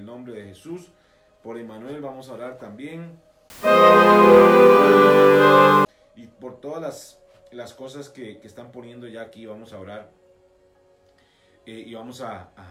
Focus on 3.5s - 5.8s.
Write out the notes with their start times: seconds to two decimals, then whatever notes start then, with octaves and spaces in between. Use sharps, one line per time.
3.65 F3 G#3 B3 C5 D#5
3.94 G#4 C5
4.23 G4 B4
4.80 D3 G3 D4
5.37 G#4 C5